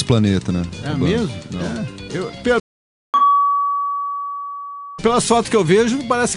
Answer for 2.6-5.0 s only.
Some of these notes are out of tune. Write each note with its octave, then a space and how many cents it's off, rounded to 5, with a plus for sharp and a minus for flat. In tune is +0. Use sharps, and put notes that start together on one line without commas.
C#6 +45